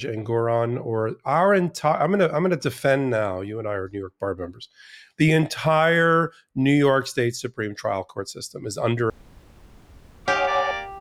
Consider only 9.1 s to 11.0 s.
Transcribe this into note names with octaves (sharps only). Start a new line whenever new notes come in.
D#3 G4 C#5 F5 F#5 G#5 D6
A#3 D5 D6